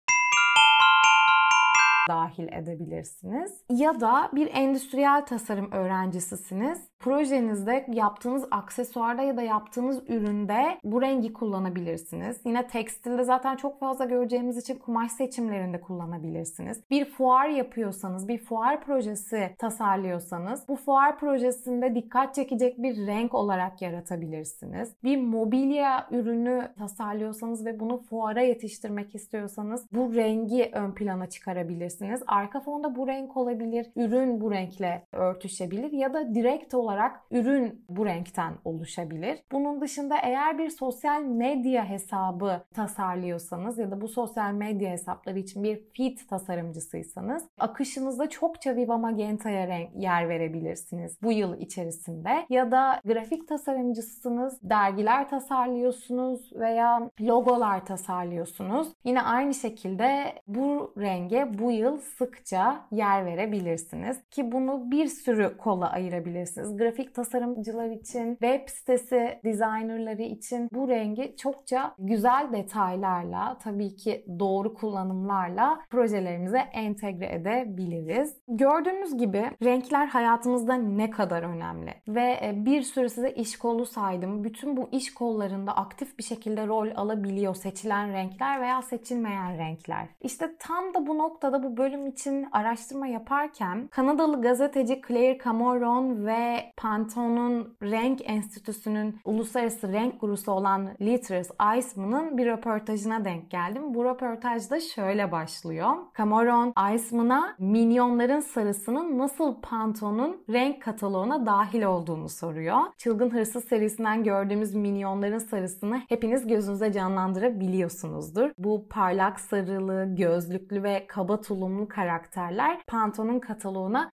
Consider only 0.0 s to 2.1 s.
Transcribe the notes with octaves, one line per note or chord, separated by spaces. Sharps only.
B5 C7 E7
D6 D7 F7
F6
A5 E7 G7
C6 F6
A5 D7 F7
C6 F6
B5 D7 F7
D6 G6 C7 E7